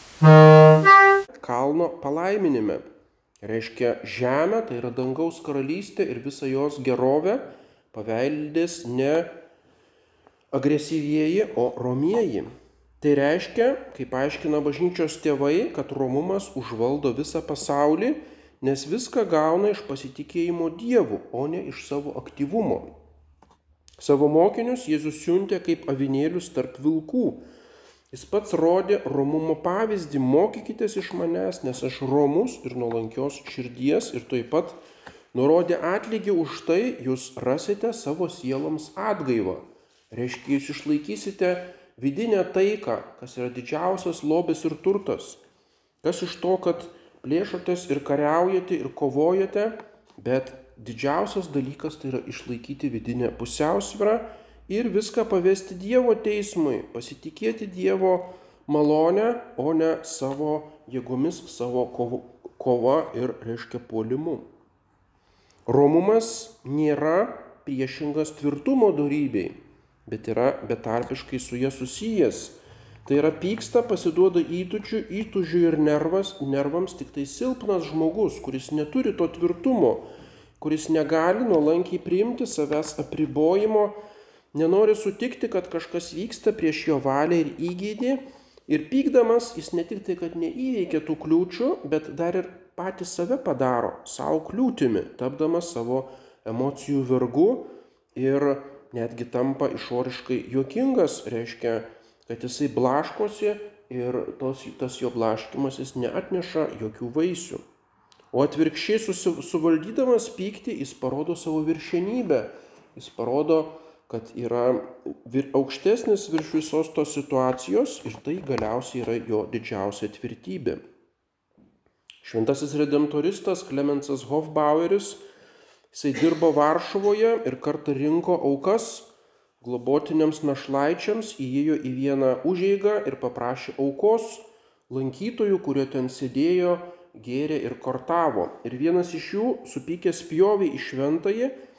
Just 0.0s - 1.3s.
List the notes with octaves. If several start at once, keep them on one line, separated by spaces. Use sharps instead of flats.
D#3
G4